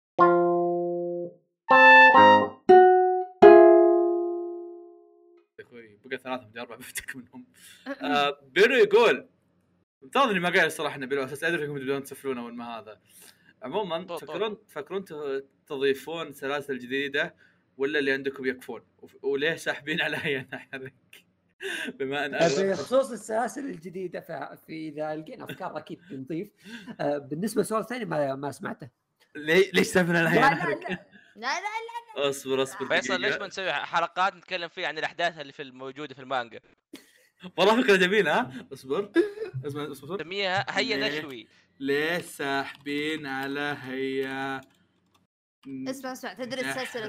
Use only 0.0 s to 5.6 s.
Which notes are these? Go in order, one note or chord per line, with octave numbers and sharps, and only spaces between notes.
F3 F4
C4 A5
G#2 C4 A#5
F#4
F4 G#4 E5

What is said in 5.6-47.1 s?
يا أخوي. بقى ثلاثة من اربعه بفتك منهم. آه بيرو يقول مفترض إني ما قايل الصراحه إنه بيرو أساس أدري إنكم تبدون تسفلون اول ما هذا. عموما. تفكرون تفكرون ت- تضيفون سلاسل جديدة ولا اللي عندكم يكفون وليه ساحبين علي أنا حرك؟ بما أن بخصوص السلاسل الجديدة ف- في إذا لقينا أفكار أكيد بنضيف. آه، بالنسبة للسؤال الثاني ما ما سمعته. ليش علي لا لا حرك لا. لا لا أصبر أصبر. فيصل ليش. ما نسوي حلقات نتكلم فيها عن الأحداث اللي في الموجوده في المانجا؟ والله فكرة جميلة ها؟ أصبر. أصبر أصبر. نسميها هيا؟ نشوي. ليه ساحبين على هيا؟ اسمع اسمع تدري السلسلة